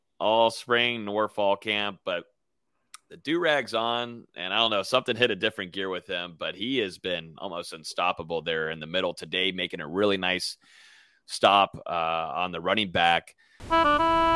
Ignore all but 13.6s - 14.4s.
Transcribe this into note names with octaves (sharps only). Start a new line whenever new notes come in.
E4
D4
E4